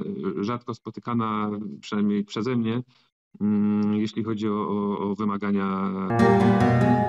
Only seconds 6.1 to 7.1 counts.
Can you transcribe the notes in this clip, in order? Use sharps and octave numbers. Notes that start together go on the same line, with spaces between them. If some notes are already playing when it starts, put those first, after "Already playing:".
Already playing: A#2
G3 A#3
A#2 B3
B2
G#3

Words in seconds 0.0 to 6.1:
rzadko spotykana, przynajmniej przeze mnie, mm, jeśli chodzi o, o, wymagania